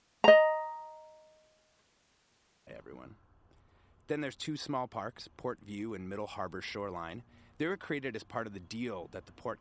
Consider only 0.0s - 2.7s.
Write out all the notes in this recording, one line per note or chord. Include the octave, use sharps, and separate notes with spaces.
D#5 A#5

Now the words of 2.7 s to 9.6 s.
everyone. Then there's two small parks, Port View and Middle Harbor Shoreline. They were created as part of the deal that the port